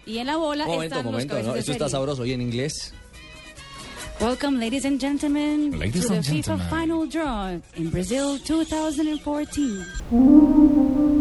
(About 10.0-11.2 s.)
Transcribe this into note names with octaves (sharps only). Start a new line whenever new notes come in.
A#3
C4
D4
D#4
D#4
D4
C4
D4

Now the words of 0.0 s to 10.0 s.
y en la bola Un momento, están un momento, los ¿no? de está sabroso. ¿Y en inglés? Welcome, ladies and gentlemen, Ladies to the and FIFA gentlemen. Final Draw in Brazil 2014.